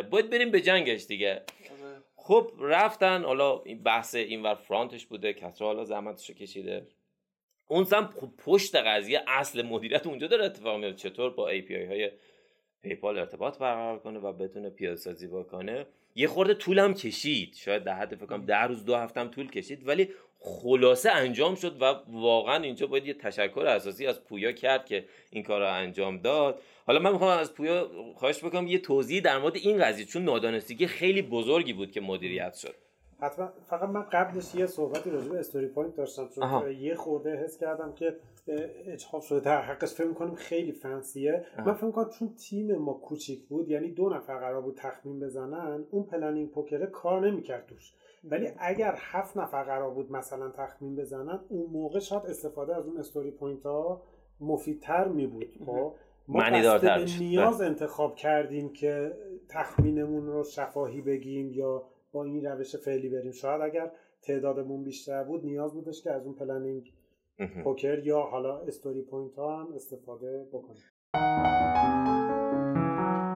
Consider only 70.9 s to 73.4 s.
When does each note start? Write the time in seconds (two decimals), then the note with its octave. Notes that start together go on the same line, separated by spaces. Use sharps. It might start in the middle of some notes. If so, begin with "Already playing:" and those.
71.14 D#3 F#5
71.37 E2
71.45 F#5
71.60 E2
71.75 G#5
71.83 C3
72.06 A3 G#5
72.29 C#4
72.52 C#3
72.75 E3
72.98 F#3